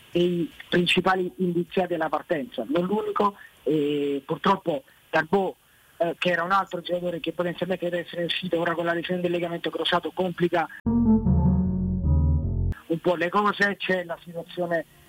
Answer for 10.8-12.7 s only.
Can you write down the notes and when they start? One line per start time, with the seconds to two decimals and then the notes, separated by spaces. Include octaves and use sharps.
10.86 F1 A#3
11.06 A3
11.25 D#2 C#3 F#3
11.37 F3
11.45 F#3
11.65 F1
12.03 D#2 C#3
12.43 F1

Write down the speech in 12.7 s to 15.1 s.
un po' le cose, c'è la situazione